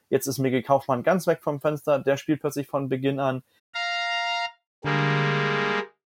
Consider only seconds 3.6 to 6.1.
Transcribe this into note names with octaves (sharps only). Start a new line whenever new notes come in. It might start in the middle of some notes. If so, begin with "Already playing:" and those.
F5 A#5
D3 G3 G#3 A#3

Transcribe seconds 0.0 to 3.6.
Jetzt ist Miguel Kaufmann ganz weg vom Fenster. Der spielt plötzlich von Beginn an.